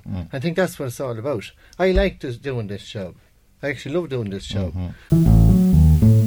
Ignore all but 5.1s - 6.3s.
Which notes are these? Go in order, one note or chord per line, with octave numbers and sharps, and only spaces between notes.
E3
A1
F#3
D#2
A2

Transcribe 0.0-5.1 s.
Mm. I think that's what it's all about. I like this, doing this job. I actually love doing this job, Mhm.